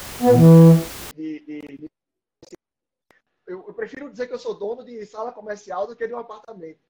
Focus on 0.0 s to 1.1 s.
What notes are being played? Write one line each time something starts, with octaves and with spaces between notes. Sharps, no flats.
B3
A#2
E3